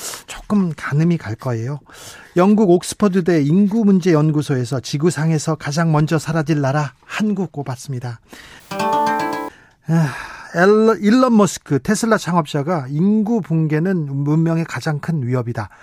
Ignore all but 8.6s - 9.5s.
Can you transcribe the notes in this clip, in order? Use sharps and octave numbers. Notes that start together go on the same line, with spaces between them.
G3
A3
D4
C4
E4
E4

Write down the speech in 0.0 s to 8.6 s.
조금 가늠이 갈 거예요. 영국 옥스퍼드대 인구 문제 연구소에서 지구상에서 가장 먼저 사라질 나라 한국 꼽았습니다.